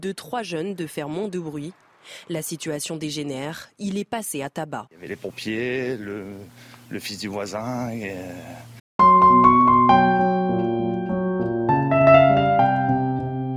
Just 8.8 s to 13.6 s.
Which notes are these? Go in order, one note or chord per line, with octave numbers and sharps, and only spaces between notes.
F#3 C6
C6
B2
C#6
B2
C6
F#3 G5
F#3
A#2
F#3
F#3
A#2
C#3 A5
E5
C#3
E5
F5
G3
F5
C3 G5
C3
C3